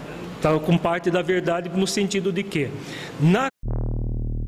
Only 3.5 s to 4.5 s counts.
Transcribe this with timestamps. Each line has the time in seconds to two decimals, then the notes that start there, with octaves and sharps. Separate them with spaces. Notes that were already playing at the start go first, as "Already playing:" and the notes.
3.63 D#1